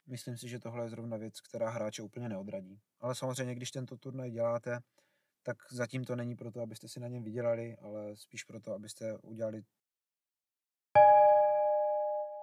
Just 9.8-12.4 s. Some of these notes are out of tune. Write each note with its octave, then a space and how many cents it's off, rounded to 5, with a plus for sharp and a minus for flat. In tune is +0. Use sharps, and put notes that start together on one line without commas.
D5 +45 G#5 +0